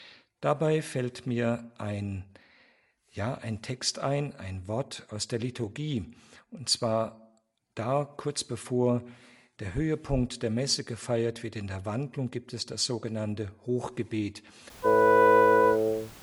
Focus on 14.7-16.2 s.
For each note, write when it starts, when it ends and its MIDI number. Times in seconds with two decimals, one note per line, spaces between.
14.85 16.06 45
14.85 15.72 71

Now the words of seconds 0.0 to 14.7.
Dabei fällt mir ein, ja, ein Text ein, ein Wort aus der Liturgie, und zwar da kurz bevor der Höhepunkt der Messe gefeiert wird in der Wandlung, gibt es das sogenannte Hochgebet.